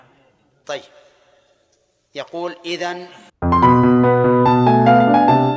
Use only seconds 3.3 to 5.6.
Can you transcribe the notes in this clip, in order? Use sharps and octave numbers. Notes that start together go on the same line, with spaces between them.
F2
C6
B2 B5
B2
B3
B2
B2 A5
A3 G#5
B3 F5
F5
D4
G#5
C3 A5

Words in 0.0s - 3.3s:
طيب. يقول إذن